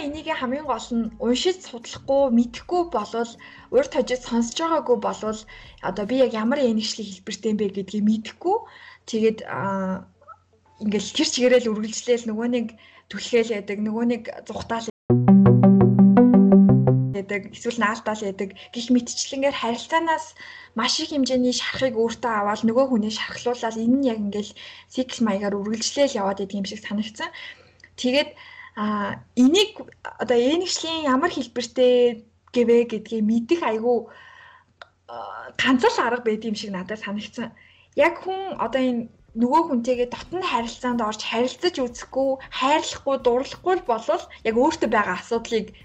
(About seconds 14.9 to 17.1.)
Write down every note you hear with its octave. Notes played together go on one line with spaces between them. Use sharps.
B2
G3
B2
G3
B2
G3
B3
G3
G3
C3
C3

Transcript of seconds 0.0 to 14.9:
энийг хамгийн гол нь уншиж судлахгүй, мэдэхгүй болвол урд хожид сонсож байгаагүй болвол одоо би яг ямар энэчлэг хэлбэртэй юм бэ гэдгийг мэдэхгүй. Тэгээд ингээл тэр чигээрэл үргэлжлээл нөгөө нэг түлхээл яадаг, нөгөө нэг зүхтаал